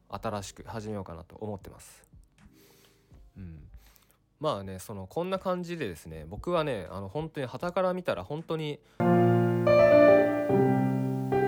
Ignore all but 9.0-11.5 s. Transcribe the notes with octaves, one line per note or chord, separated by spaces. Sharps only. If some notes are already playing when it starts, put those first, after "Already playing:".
Already playing: A#2 F3 F4 F5
D5
E5
D4 D5
G4
C3 G3 G4
G4